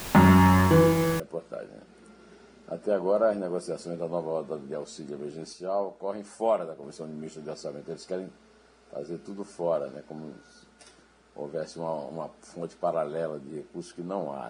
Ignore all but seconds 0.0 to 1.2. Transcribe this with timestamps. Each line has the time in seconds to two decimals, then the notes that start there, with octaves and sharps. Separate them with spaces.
0.15 F#2
0.71 E3